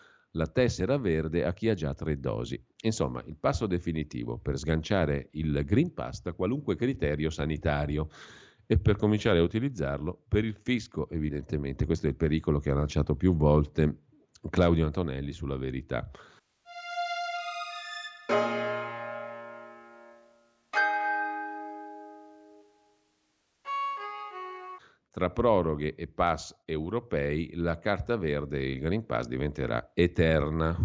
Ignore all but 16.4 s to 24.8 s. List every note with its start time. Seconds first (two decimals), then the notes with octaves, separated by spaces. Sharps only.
16.64 F5
17.31 D#6
17.65 A6
18.29 A#2 G#4 D#5
20.73 D#4 G#4 F#6 G6
23.65 C#5
23.99 G#4
24.33 F#4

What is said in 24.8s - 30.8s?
Tra proroghe e pass europei, la carta verde e il Green Pass diventerà eterna.